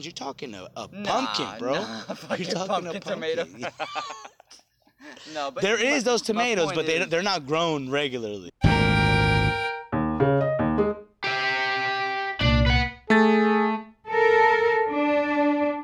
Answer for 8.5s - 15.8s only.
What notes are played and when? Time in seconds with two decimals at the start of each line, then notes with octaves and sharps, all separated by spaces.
8.64 G#1 D2 A#2 A#4 G5
9.92 D#2
10.20 C#3
10.41 D#5
10.59 D#2
10.78 G#3
11.24 G4 E5
12.41 C2 A#2 D4
12.66 B4 F#5
13.10 A3 G#4 A6
14.08 A4 A#4
14.88 D4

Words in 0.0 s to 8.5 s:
You're talking a, a Nah, pumpkin, bro. nah, you're talking a pumpkin tomato. pumpkin. no, but there my- is those tomatoes, but they is- they're not grown regularly.